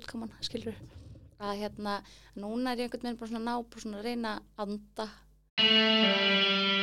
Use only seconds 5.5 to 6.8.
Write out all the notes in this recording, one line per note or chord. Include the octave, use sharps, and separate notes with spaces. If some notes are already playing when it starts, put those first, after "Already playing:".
A3
G3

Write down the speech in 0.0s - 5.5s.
útkaman skilur, að hérna núna er ég einhvern veginn bara svona ná, bara svona að reyna að anda,